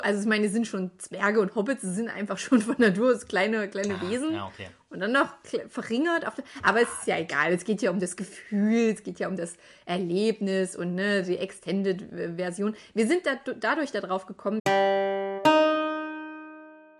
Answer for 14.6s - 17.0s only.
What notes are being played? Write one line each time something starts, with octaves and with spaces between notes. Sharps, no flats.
G3
D#4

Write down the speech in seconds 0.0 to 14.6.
also ich meine, die sind schon Zwerge und Hobbits, sie sind einfach schon von Natur aus kleine, kleine Wesen. ja, okay. Und dann noch verringert. Auf, aber es ist ja egal. Es geht ja um das Gefühl, es geht ja um das Erlebnis und ne, die Extended-Version. Wir sind da, dadurch darauf gekommen.